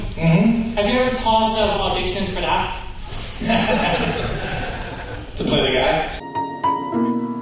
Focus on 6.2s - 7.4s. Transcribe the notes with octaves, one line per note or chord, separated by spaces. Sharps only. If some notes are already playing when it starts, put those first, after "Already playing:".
Already playing: A#5
A#5
B5
B2 A#3 E4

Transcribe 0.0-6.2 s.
Mm-hmm. Have you ever thought of auditioning for that? To play the guy.